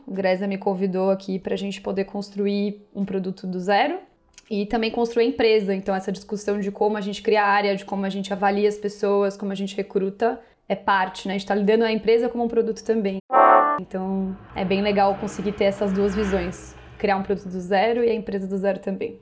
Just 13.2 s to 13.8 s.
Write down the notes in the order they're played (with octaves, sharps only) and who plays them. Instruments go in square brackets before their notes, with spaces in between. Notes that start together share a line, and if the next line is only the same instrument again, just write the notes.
[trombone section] A2 F#3 A3 C4 D4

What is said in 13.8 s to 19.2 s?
Então, é bem legal conseguir ter essas duas visões. Criar um produto do zero e a empresa do zero também.